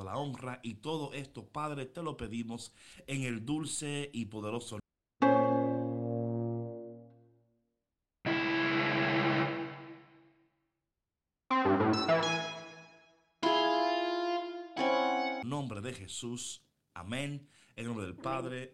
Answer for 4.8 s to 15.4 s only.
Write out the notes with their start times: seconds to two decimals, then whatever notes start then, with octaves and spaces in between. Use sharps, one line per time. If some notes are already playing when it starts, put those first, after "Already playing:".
5.22 A#2 C#4 C5
8.26 C#2 E4
11.50 C4
11.65 G2
11.80 A2
11.93 E6
12.08 E3
12.23 G#5
13.43 E4 F4 G#4
14.77 C4 C#4 E4 F#5